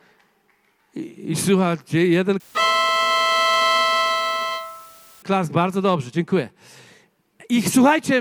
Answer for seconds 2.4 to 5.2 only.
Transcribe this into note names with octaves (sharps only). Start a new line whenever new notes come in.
E5 C6